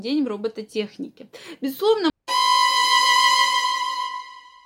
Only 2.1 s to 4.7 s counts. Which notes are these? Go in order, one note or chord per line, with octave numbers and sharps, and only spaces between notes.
B5 C6